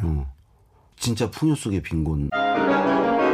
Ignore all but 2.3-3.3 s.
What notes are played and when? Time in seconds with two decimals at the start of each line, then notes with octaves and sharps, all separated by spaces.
2.32 G#2 C#3 D#5 F5
2.54 C#3 G3 A3 D4 D#4 A#4
2.67 G2 C#4
2.84 C#3 E3 G3
3.02 A#3
3.18 D3 B3 C#4 D#4 F#4 A4